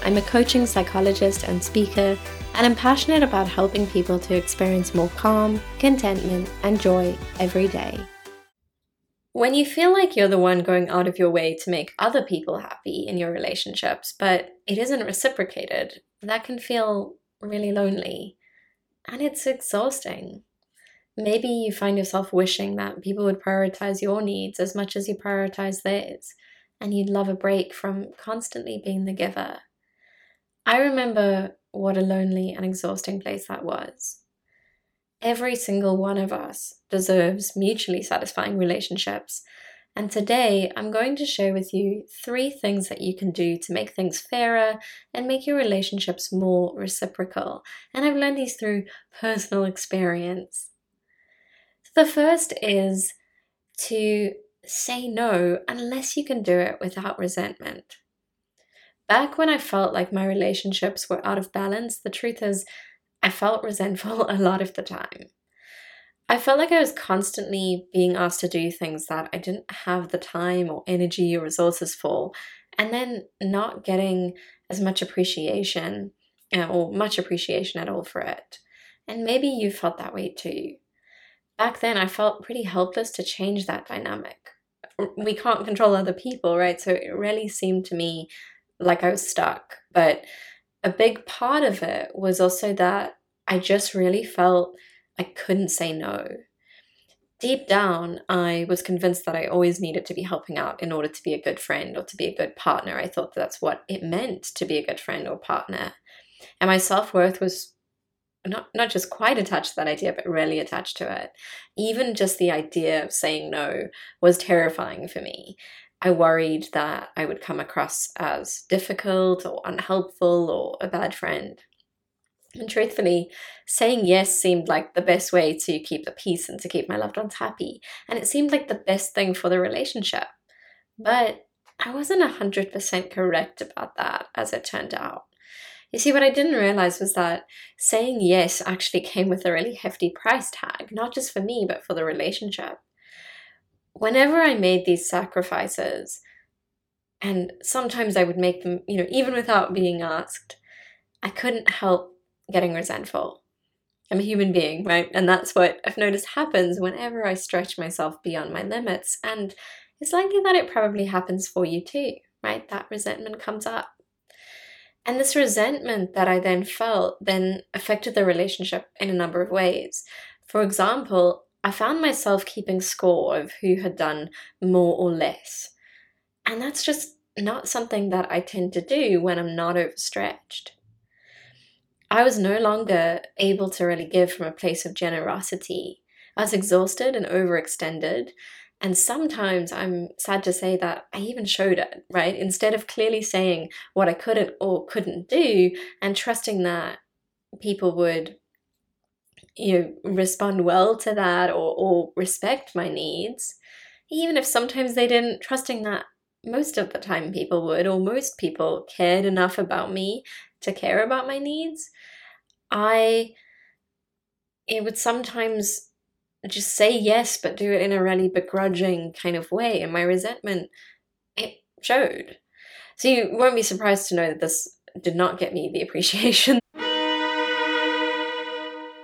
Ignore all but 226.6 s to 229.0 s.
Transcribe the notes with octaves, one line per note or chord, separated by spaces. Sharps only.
D#4 B4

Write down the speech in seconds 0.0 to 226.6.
I'm a coaching psychologist and speaker, and I'm passionate about helping people to experience more calm, contentment, and joy every day. When you feel like you're the one going out of your way to make other people happy in your relationships, but it isn't reciprocated, that can feel really lonely and it's exhausting. Maybe you find yourself wishing that people would prioritize your needs as much as you prioritize theirs, and you'd love a break from constantly being the giver. I remember what a lonely and exhausting place that was. Every single one of us deserves mutually satisfying relationships. And today I'm going to share with you three things that you can do to make things fairer and make your relationships more reciprocal. And I've learned these through personal experience. The first is to say no unless you can do it without resentment. Back when I felt like my relationships were out of balance, the truth is, I felt resentful a lot of the time. I felt like I was constantly being asked to do things that I didn't have the time or energy or resources for, and then not getting as much appreciation uh, or much appreciation at all for it. And maybe you felt that way too back then I felt pretty helpless to change that dynamic. We can't control other people, right? So it really seemed to me like I was stuck. But a big part of it was also that I just really felt I couldn't say no. Deep down, I was convinced that I always needed to be helping out in order to be a good friend or to be a good partner. I thought that's what it meant to be a good friend or partner. And my self worth was not not just quite attached to that idea, but really attached to it. Even just the idea of saying no was terrifying for me. I worried that I would come across as difficult or unhelpful or a bad friend. And truthfully, saying yes seemed like the best way to keep the peace and to keep my loved ones happy. And it seemed like the best thing for the relationship. But I wasn't 100% correct about that, as it turned out. You see, what I didn't realize was that saying yes actually came with a really hefty price tag, not just for me, but for the relationship. Whenever I made these sacrifices, and sometimes I would make them, you know, even without being asked, I couldn't help getting resentful. I'm a human being, right? And that's what I've noticed happens whenever I stretch myself beyond my limits. And it's likely that it probably happens for you too, right? That resentment comes up. And this resentment that I then felt then affected the relationship in a number of ways. For example, I found myself keeping score of who had done more or less. And that's just not something that I tend to do when I'm not overstretched. I was no longer able to really give from a place of generosity. I was exhausted and overextended, and sometimes I'm sad to say that I even showed it, right? Instead of clearly saying what I couldn't or couldn't do and trusting that people would you know respond well to that or, or respect my needs even if sometimes they didn't trusting that most of the time people would or most people cared enough about me to care about my needs i it would sometimes just say yes, but do it in a really begrudging kind of way. And my resentment, it showed. So you won't be surprised to know that this did not get me the appreciation